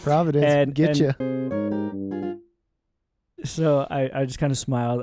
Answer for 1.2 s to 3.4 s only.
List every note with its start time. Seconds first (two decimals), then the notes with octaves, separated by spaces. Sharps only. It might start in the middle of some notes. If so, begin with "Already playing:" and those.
Already playing: C3 G#4 C5
1.51 G#2 A#4 C#5
1.71 G4 A#4
1.92 G2
2.11 F4 G#4
2.22 F4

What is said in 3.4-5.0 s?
So I, I just kind of smiled.